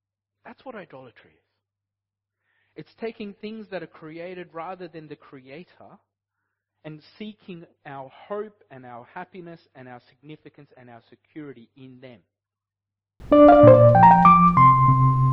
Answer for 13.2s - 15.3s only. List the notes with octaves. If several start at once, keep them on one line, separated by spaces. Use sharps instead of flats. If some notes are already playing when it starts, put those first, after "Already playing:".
D4 D5
F5
D5
A#2 C5
D5
F3 G5
A#5
G5
F3 D6
C3 C6
C3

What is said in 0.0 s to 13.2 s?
That's what idolatry is. It's taking things that are created rather than the Creator and seeking our hope and our happiness and our significance and our security in them.